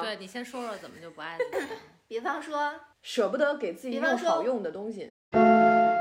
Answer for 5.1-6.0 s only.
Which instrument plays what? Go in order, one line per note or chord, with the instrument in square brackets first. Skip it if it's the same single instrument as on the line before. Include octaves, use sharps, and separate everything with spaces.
[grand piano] A3 F#4 [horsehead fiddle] F5